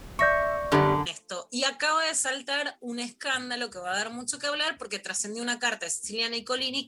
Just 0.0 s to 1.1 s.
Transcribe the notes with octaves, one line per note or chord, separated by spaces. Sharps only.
D5 E5 C#6 G6 A#6 C#7
F#2 D3 G3 B3